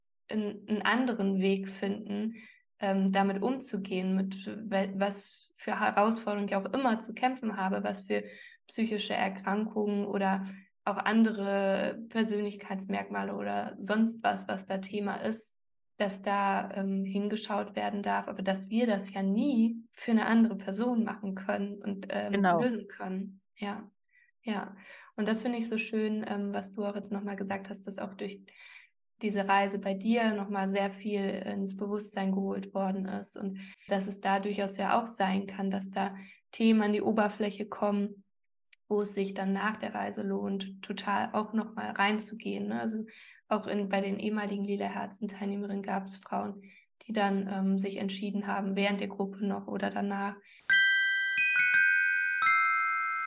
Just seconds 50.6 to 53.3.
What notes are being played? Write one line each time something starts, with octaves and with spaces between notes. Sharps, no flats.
G6 B6 G7
D#7
F#6 C#7
G6
E6 C7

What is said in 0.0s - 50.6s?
einen anderen Weg finden, ähm, damit umzugehen, mit was für Herausforderungen ich auch immer zu kämpfen habe, was für psychische Erkrankungen oder auch andere Persönlichkeitsmerkmale oder sonst was, was da Thema ist, dass da ähm, hingeschaut werden darf, aber dass wir das ja nie für eine andere Person machen können und ähm, genau. lösen können. Ja, ja. Und das finde ich so schön, ähm, was du auch jetzt nochmal gesagt hast, dass auch durch diese Reise bei dir nochmal sehr viel ins Bewusstsein geholt worden ist und dass es da durchaus ja auch sein kann, dass da Themen an die Oberfläche kommen, wo es sich dann nach der Reise lohnt, total auch nochmal reinzugehen. Ne? Also auch in, bei den ehemaligen Lila Herzen-Teilnehmerinnen gab es Frauen, die dann ähm, sich entschieden haben, während der Gruppe noch oder danach,